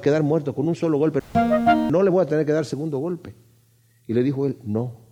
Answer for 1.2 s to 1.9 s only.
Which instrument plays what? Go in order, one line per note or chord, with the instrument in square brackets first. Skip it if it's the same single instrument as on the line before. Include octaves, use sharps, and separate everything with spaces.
[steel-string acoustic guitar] A#3 [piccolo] F5
[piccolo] D#5
[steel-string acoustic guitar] D#4 [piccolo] F5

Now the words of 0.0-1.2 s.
a quedar muerto con un solo golpe.